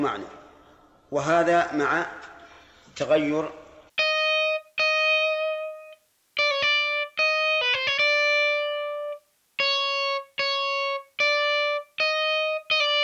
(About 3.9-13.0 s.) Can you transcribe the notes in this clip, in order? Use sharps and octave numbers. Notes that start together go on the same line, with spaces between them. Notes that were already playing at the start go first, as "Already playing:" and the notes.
D#5
D#5
D5
C#5
D5
D#5
B4
C5
C#5
D5
C#5
C#5
D5
D#5
D#5
D5